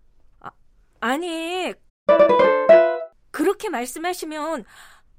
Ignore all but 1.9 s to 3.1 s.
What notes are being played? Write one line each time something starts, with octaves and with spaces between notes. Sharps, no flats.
E4 B4 D5
D5
B4
D4 A4 C5
F4 B4 E5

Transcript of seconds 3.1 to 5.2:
그렇게 말씀하시면